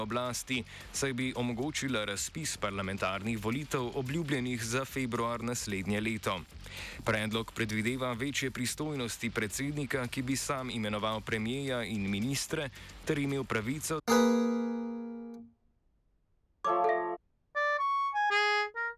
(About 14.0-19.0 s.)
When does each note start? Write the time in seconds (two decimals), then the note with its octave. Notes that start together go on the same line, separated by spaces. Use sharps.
14.08 A#3 G#4 B4
16.64 F3 A3 C#5 D6
16.84 A4 E5
17.56 D5
17.79 C#6
18.14 G#5
18.31 G#4
18.76 A#4